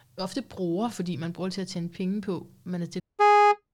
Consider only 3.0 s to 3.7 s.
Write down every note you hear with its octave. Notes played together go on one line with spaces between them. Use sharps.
G#4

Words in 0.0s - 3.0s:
ofte bruger, fordi man bruger det til at tjene penge på, men at det er